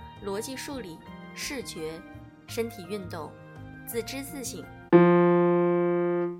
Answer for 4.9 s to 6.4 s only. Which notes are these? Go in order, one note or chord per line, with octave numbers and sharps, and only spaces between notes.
F3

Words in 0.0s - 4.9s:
逻辑数理、视觉、身体运动、自知自省、